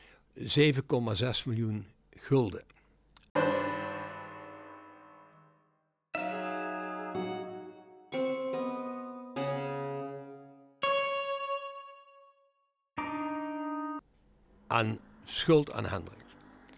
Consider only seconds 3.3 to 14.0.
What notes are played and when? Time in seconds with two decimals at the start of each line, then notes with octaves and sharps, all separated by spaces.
3.35 G#1 G2 D4 B4 C5
6.15 F#3 D#4 E5 F5
6.32 G#4
7.15 F#4
8.12 C4 C#6
8.53 B3 D#5
9.36 C#3 G#4 F#5
10.83 C#5
12.98 D4 D#4 A#5 D6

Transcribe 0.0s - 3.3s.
7,6 miljoen gulden